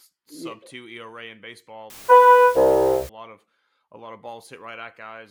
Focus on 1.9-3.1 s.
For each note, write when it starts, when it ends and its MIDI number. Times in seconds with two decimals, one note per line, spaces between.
2.09 2.47 71
2.55 2.97 36